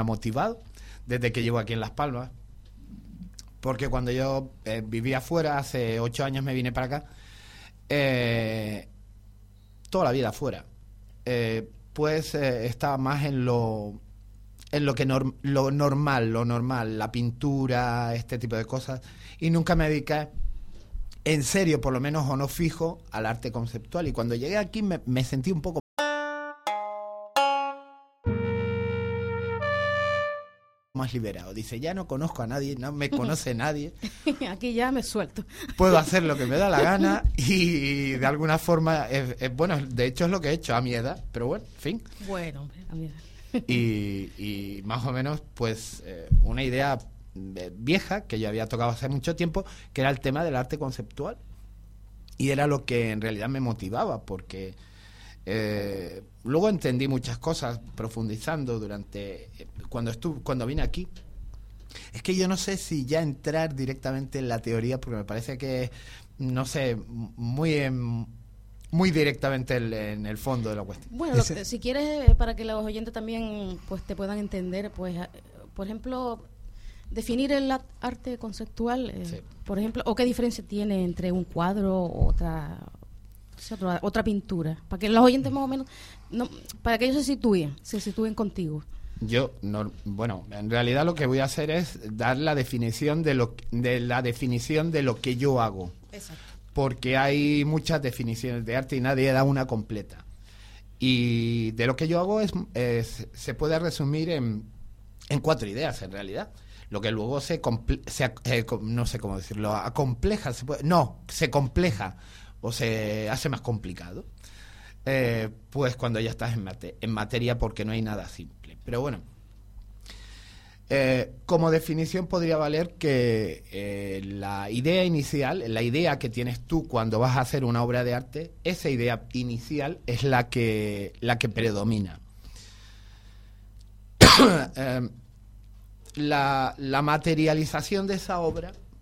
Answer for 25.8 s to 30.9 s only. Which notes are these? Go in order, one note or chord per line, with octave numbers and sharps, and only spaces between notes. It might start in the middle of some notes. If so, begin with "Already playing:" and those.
D4
G#3
C#4
F#2 A#2 G#3 A#4
D5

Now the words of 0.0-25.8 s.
motivado desde que llevo aquí en Las Palmas. Porque cuando yo eh, vivía afuera, hace ocho años me vine para acá, eh, toda la vida afuera, eh, pues estaba más en lo en lo que lo normal, lo normal, la pintura, este tipo de cosas, y nunca me dediqué en serio, por lo menos o no fijo, al arte conceptual. Y cuando llegué aquí me, me sentí un poco